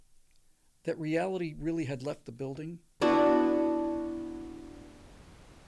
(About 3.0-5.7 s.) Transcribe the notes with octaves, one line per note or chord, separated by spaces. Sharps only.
B3 D4 E4 F#4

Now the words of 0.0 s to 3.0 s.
that reality really had left the building,